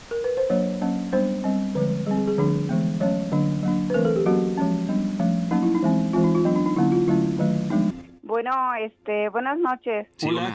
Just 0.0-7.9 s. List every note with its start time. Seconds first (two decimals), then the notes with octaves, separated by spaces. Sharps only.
0.11 A#4
0.24 B4
0.37 C5
0.50 F#3 A#3 D4 C#5
0.82 F#3 A#3 C#4
1.13 G3 B3 D4 C5
1.44 G3 C4
1.75 D3 F3 G#3 B4
2.07 G3 G#4
2.11 C4
2.17 G#4
2.27 G#4
2.38 D3 F3 A3 D4 G#4
2.69 E3 G#3 B3
3.00 F#3 A3 C#4 C#5
3.32 D3 F#3 A#3 D4
3.63 F#3 A#3 D4
3.90 B4
3.94 E3 A3 C4 A#4
4.05 A4
4.16 G4
4.26 F#3 A#3 C#4 F#4
4.57 F3 G#3 C#4
4.89 G3 B3 D4
5.20 F3 A3 C#4
5.51 F#3 A#3 C#4 D#4
5.63 E4
5.75 D#4
5.83 E3 G#3 C4
6.13 E3 G#3 C4 F4
6.24 D#4
6.35 F4
6.45 F#3 B3 D4
6.56 D4
6.66 D#4
6.76 D3 F#3 A#3 C#4 E4
6.92 F4
7.07 D3 F#3 A3 C#4 E4
7.39 D#3 F#3 A3
7.70 F3 G#3 B3 D4 D#4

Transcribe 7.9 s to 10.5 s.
Bueno, este, buenas noches. Sí, hola, hola.